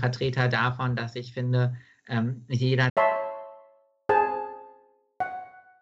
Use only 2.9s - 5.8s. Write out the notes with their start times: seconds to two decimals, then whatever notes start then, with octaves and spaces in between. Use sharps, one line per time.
2.97 C#5 E5 A5 C6
4.09 G#4 C5 G#5 A5
5.20 F#5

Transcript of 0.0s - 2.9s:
Vertreter davon, dass ich finde, ähm, jeder